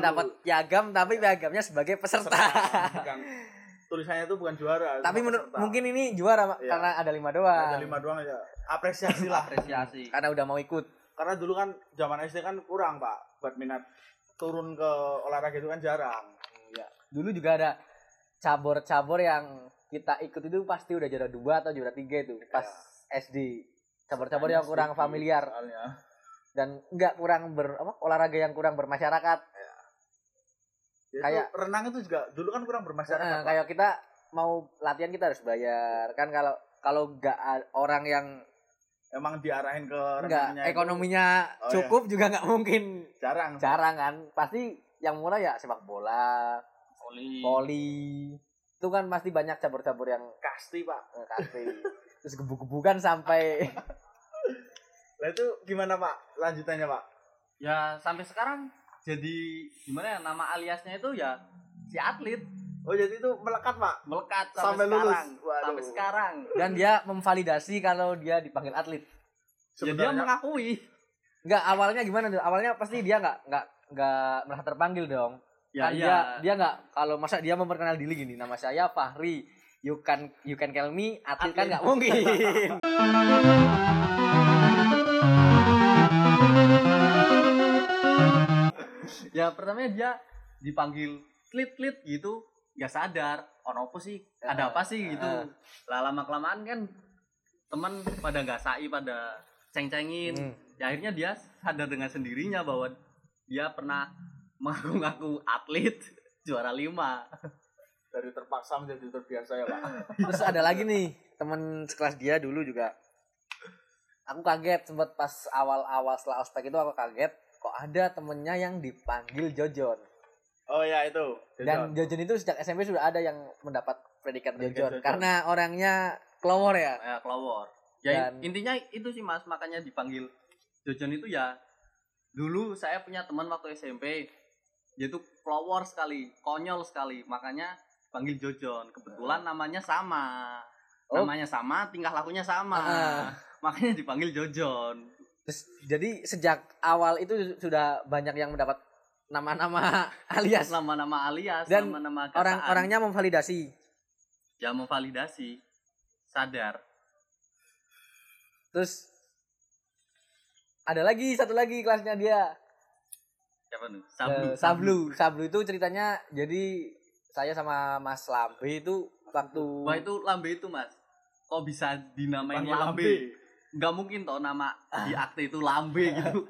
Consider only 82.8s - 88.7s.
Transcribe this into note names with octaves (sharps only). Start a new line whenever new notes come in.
E4
A3
E4
C4
C3
E2
G3
E2
F#3
B3
D#3
F#3
A3
A3
D4
D4
C#3
F#2
A#3
A#3
G3
E3
E3
B3
C3
C4
C4
F3
F#4
D#4
C4
C4
F#4
F#4
F#4
C#4
D#3
D#3
D#3